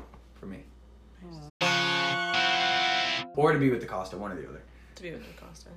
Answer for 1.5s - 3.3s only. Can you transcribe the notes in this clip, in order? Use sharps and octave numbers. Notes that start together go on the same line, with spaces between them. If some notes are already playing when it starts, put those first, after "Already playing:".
C#3 F3 C#6 F#6
C4 E4 F#5